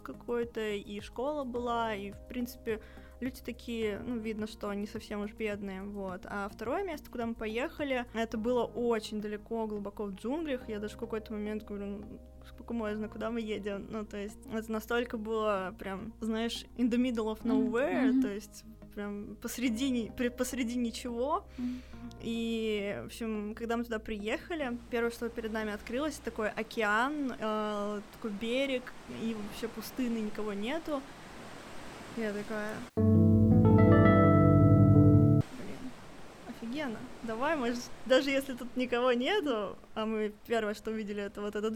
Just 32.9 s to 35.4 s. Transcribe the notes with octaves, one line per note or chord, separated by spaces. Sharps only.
G2 A3
E3
A1
A1 B3
A4
G2
E5
E3 D5
G2 E5
D3
A1
A1
G2
D3
A2